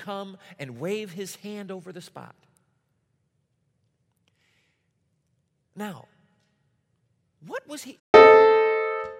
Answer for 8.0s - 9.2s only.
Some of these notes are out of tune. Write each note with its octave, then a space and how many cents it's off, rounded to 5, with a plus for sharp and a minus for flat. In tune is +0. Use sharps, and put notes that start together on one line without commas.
A4 +0 C5 +0 D#5 +0